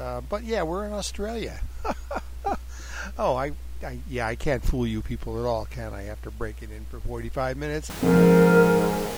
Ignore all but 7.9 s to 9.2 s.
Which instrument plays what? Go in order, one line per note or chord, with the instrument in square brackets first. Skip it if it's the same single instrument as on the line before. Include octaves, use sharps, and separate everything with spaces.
[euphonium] G#2 [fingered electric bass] F3 C4 [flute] A#4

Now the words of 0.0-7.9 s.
Uh, but yeah, we're in Australia. oh, I, I, yeah, I can't fool you people at all, can I? After breaking in for 45 minutes.